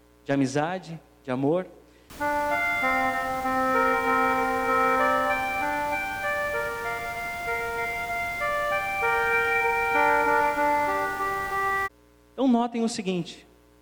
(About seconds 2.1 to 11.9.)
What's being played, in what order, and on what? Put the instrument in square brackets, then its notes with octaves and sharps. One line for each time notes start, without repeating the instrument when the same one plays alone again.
[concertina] D4
F5
C4
C4
C4
A#4
C4
A#4
C4
D5
G5
D4
G5
D5
A#4
F5
F5
A#4
F5
F5
D5
G5
A#4
G5
A#4
D4
D4
D4
G4
G4
G4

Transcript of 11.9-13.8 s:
Então notem o seguinte: